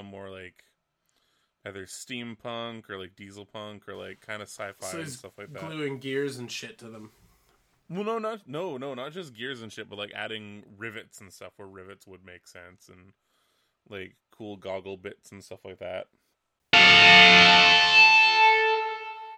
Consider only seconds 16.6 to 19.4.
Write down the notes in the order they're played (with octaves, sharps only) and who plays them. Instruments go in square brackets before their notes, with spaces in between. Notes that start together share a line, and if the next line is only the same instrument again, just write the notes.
[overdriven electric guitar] A4 F5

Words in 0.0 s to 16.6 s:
more like either steampunk or like diesel punk or like kind of sci-fi So and stuff like that. gluing gears and shit to them. Well, no, not no, no, not just gears and shit, but like adding rivets and stuff where rivets would make sense and like cool goggle bits and stuff like that.